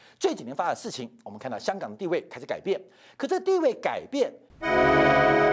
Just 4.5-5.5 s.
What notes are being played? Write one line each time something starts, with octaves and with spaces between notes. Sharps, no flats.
D2 C#3 E4 D#5 F#5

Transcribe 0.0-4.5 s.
这几年发生的事情，我们看到香港的地位开始改变，可这地位改变